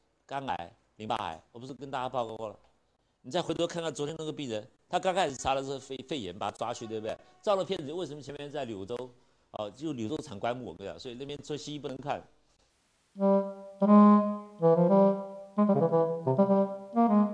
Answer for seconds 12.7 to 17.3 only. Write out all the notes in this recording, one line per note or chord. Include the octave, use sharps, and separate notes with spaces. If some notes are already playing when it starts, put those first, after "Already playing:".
G3
G3
G#3
E3
F3
G3
G#3
G3
C#3
E3
E3
C3
G3
G3
A#3
G#3